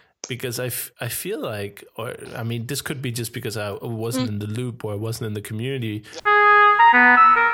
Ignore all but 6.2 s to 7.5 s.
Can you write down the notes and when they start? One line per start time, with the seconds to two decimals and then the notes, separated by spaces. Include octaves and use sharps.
6.26 G#4
6.79 A#5
6.93 B3
7.17 E6
7.36 A#4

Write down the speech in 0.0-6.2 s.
Because I, f- I feel like, or I mean, this could be just because I wasn't in the loop or I wasn't in the community